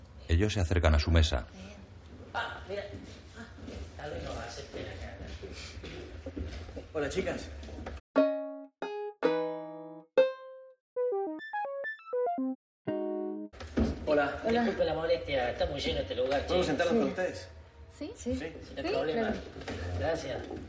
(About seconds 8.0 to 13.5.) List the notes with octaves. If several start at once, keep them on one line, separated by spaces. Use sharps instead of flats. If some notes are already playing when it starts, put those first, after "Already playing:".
C#4 D#5
G#4
E3 D#4 B4
C5
B4
G4
D#4
A6
G#5
C#5
A6
E6
B4
F5
C4
G#3 D#4 F#4